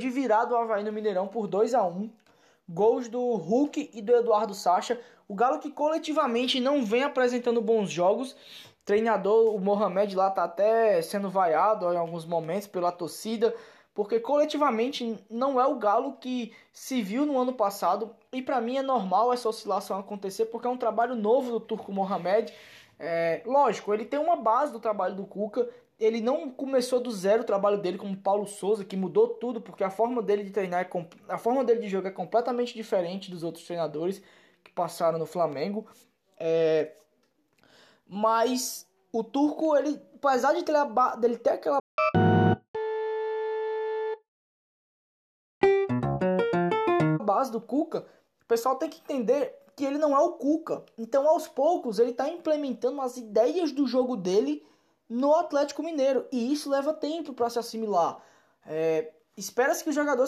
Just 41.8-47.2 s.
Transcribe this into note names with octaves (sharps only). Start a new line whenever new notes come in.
D#5 D6 E6
G#2 E3 F3 A#3 F#4 F#5
A4
G4
B2
C#2
F#3
A#4
F3
A4
F4
D#3